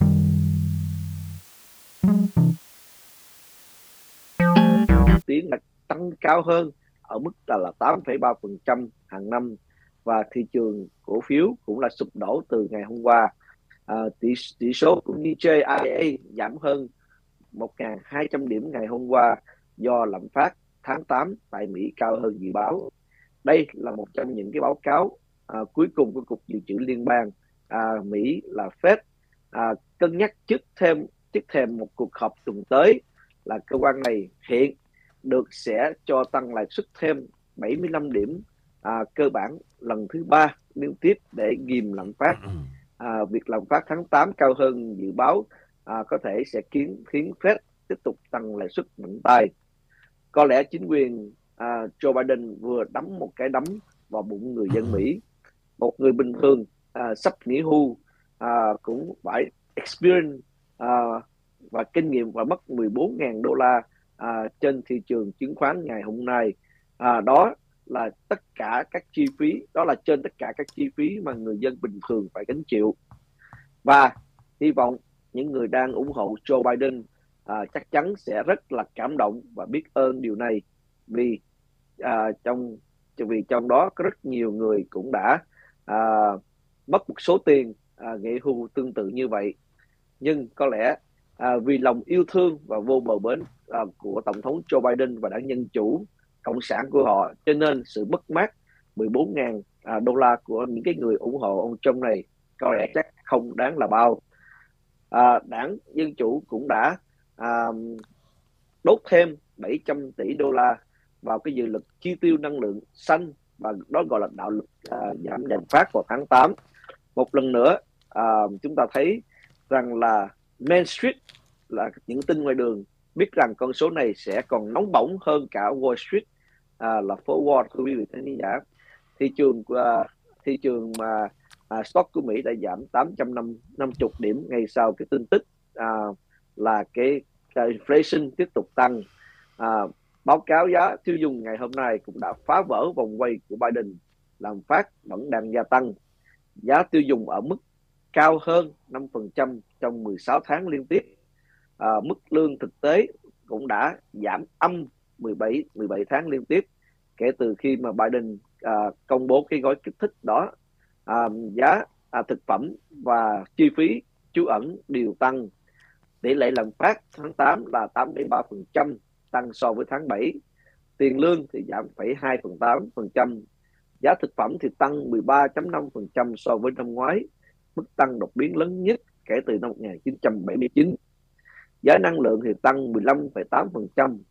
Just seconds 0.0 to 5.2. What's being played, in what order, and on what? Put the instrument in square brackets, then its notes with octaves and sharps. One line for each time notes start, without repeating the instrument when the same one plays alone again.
[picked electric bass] F#2 D#3 G3
F#3 G#3
C3 E3 D4
[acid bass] F3
[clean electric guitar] G3 A3 G#5
[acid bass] C2 [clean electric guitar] F#2 E3
[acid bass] A1 [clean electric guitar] E3 F#3 G3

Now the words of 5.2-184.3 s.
kiến là tăng cao hơn ở mức là, là 8,3% hàng năm. Và thị trường cổ phiếu cũng là sụp đổ từ ngày hôm qua. À, tỷ, tỷ số của DJIA giảm hơn 1.200 điểm ngày hôm qua do lạm phát tháng 8 tại Mỹ cao hơn dự báo. Đây là một trong những cái báo cáo à, cuối cùng của Cục Dự trữ Liên bang à, Mỹ là Fed à, cân nhắc trước thêm trước thêm một cuộc họp tuần tới là cơ quan này hiện được sẽ cho tăng lãi suất thêm 75 điểm à, cơ bản lần thứ ba liên tiếp để ghim lạm phát. À, việc lạm phát tháng 8 cao hơn dự báo à, có thể sẽ khiến khiến Fed tiếp tục tăng lãi suất mạnh tay. Có lẽ chính quyền à, Joe Biden vừa đấm một cái đấm vào bụng người dân Mỹ. Một người bình thường à, sắp nghỉ hưu à, cũng phải experience à, và kinh nghiệm và mất 14.000 đô la à, trên thị trường chứng khoán ngày hôm nay. À, đó là tất cả các chi phí đó là trên tất cả các chi phí mà người dân bình thường phải gánh chịu. Và hy vọng những người đang ủng hộ Joe Biden à, chắc chắn sẽ rất là cảm động và biết ơn điều này. Vì à, trong vì trong đó có rất nhiều người cũng đã à, mất một số tiền à, nghỉ hưu tương tự như vậy. Nhưng có lẽ à, vì lòng yêu thương và vô bờ bến à, của tổng thống Joe Biden và đảng Dân chủ cộng sản của họ cho nên sự mất mát 14.000 à, đô la của những cái người ủng hộ ông Trump này có lẽ chắc không đáng là bao. À, đảng Dân Chủ cũng đã à, đốt thêm 700 tỷ đô la vào cái dự luật chi tiêu năng lượng xanh và đó gọi là đạo luật à, giảm đèn phát vào tháng 8 một lần nữa à, chúng ta thấy rằng là Main Street là những tin ngoài đường biết rằng con số này sẽ còn nóng bỏng hơn cả Wall Street à, là phố Wall thưa quý vị khán giả. Thị trường à, thị trường mà à, stock của Mỹ đã giảm 850 điểm ngay sau cái tin tức à, là cái, cái inflation tiếp tục tăng. À, báo cáo giá tiêu dùng ngày hôm nay cũng đã phá vỡ vòng quay của Biden lạm phát vẫn đang gia tăng. Giá tiêu dùng ở mức cao hơn 5% trong 16 tháng liên tiếp. À, mức lương thực tế cũng đã giảm âm 17 17 tháng liên tiếp kể từ khi mà Biden à, công bố cái gói kích thích đó. À, giá à, thực phẩm và chi phí trú ẩn đều tăng tỷ lệ lạm phát tháng 8 là 8,3% tăng so với tháng 7 tiền lương thì giảm 0,2% giá thực phẩm thì tăng 13,5% so với năm ngoái mức tăng đột biến lớn nhất kể từ năm 1979 giá năng lượng thì tăng 15,8%